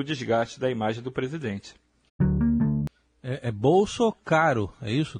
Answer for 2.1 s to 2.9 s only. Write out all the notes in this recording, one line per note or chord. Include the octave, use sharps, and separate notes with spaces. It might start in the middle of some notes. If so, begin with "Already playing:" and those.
D2 D3 F#3
A#3
D2 D3 A3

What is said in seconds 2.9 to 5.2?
É, é bolso caro, é isso?